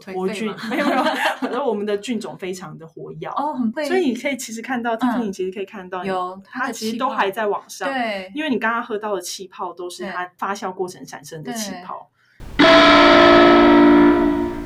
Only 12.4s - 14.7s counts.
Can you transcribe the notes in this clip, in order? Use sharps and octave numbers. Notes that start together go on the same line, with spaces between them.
D4 F4 E5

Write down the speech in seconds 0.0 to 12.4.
活菌， 没有没有，反正我们的菌种非常的活跃哦，很会。所以你可以其实看到，今天你其实可以看到，有它其实都还在往上，对，因为你刚刚喝到的气泡都是它发酵过程产生的气泡。